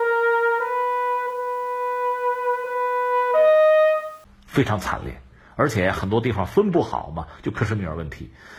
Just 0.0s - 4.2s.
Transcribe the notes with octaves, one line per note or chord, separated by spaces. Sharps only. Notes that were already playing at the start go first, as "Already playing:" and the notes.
Already playing: A#4
B4
B4
B4
D#5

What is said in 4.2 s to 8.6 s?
非常惨烈，而且很多地方分不好嘛，就克什米尔问题，